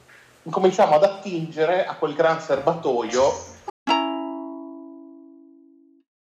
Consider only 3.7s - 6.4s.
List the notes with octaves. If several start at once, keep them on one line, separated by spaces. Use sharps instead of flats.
C#4 E4 A#5